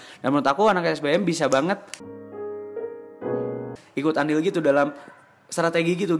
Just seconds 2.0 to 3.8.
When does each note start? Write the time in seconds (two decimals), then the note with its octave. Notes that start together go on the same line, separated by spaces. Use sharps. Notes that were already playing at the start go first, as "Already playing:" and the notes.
Already playing: G#2 C#4 A#4
2.32 G#4
2.76 A#4
3.21 C#2 B2 F#3 A#3 C#4 G#4 B4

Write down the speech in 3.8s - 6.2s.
ikut andil gitu dalam strategi gitu.